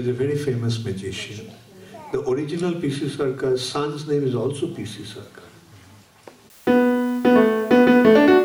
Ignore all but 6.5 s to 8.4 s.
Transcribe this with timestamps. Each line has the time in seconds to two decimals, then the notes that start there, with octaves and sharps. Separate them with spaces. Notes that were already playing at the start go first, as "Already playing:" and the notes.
6.67 B3
7.25 B3
7.36 A3
7.71 B3
7.87 B3
8.05 A3
8.15 D4
8.28 F#4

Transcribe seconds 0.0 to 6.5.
is a very famous magician. The original PC Sarkar's son's name is also PC Sarkar.